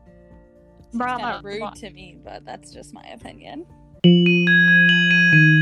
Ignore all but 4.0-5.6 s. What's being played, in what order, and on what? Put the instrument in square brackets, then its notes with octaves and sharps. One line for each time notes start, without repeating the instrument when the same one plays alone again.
[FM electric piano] F3 [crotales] F#7
[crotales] D#7
G#6
G#6
F#7
D#7
[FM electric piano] D#3 [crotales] D#7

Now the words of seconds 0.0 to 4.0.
It's kind of rude to me, but that's just my opinion.